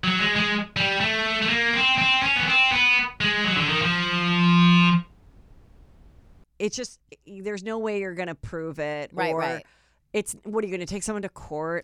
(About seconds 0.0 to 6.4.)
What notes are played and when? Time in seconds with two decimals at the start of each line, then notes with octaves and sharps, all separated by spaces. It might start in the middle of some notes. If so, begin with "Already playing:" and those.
0.04 F#3
0.19 G#3
0.36 G#3
0.76 G3
1.00 A3
1.42 A3
1.49 A#3
1.74 C4
1.98 C4
2.22 C#4
2.36 B3
2.47 C4
2.72 B3
3.21 G#3
3.44 F#3
3.57 D3
3.69 D#3
3.82 F3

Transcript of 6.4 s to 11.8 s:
it's just there's no way you're gonna prove it. Right, or right. It's what are you gonna take someone to court?